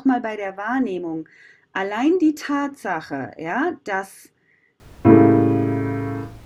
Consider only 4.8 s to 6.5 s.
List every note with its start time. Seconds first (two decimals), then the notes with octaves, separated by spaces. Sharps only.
5.05 A2 C#3 G3 A3 A#3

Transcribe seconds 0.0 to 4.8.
mal bei der Wahrnehmung. Allein die Tatsache, ja, dass